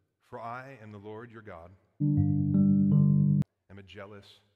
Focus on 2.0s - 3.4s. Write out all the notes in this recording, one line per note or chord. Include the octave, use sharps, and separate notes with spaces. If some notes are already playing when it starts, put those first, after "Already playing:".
Already playing: D3 G3 D4
G2
G3
D3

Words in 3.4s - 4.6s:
am a jealous